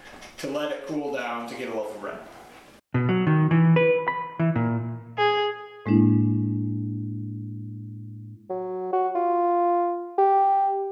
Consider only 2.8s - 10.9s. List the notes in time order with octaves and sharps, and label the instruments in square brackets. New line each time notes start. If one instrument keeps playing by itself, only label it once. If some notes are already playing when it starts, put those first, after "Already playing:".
[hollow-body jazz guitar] B2
F#3
D#3
E3
B4
B5
E3
A#2
[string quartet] G#4
[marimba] A2 G#3 A#3 D4 E4
[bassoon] F#3
F#4
F4
G4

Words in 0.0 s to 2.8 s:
to let it cool down to get a loaf of bread.